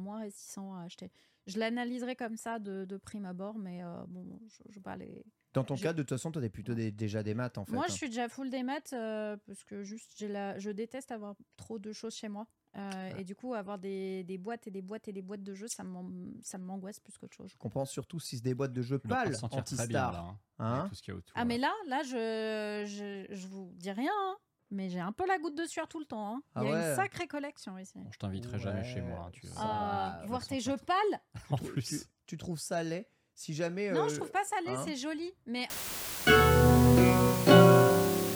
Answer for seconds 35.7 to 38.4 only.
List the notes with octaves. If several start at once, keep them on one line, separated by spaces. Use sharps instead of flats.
D#2 B2 B3 A4 C#5 F#5
F#3
B2 F3 G3 C#4 F#5
G#2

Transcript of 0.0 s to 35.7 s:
moins réticents à acheter. Je l'analyserai comme ça de, de prime abord, mais bon, je, je pas les. Dans ton cas, de toute façon, toi, t'es plutôt des- déjà des maths, en fait. Moi, hein. je suis déjà full des maths euh, parce que juste, la... je déteste avoir trop de choses chez moi. Euh, Et du coup, avoir des, des boîtes et des boîtes et des boîtes de jeux, ça m'angoisse plus qu'autre chose. Je comprends surtout si c'est des boîtes de jeux pâles, se sentir très bien, anti-star. là, hein, Hein avec tout ce qu'il y a autour. Ah, mais là, là je, je, je vous dis rien, hein, mais j'ai un peu la goutte de sueur tout le temps. hein. Ah Il y a ouais. une sacrée collection ici. Bon, je t'inviterai jamais chez moi. hein, tu Ah, tu voir te tes jeux pâles? En Tu, plus. tu trouves ça laid? Si jamais. Non, euh, je trouve pas ça laid, hein c'est joli. Mais